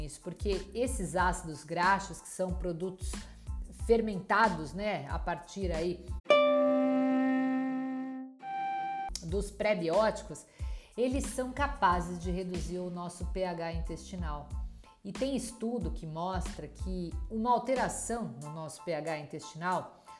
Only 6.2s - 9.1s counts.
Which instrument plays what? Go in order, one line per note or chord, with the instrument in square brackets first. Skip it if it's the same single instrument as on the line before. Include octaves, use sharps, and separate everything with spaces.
[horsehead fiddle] C4 [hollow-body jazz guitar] D5
[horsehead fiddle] G5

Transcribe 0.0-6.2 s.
nisso, porque esses ácidos graxos, que são produtos fermentados, né, a partir aí